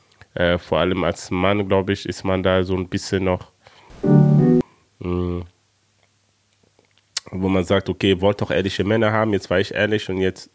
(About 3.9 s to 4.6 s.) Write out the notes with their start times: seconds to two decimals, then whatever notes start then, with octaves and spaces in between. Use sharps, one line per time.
4.03 D3 F#3 A3 D4 G4
4.37 E3 B3 F#4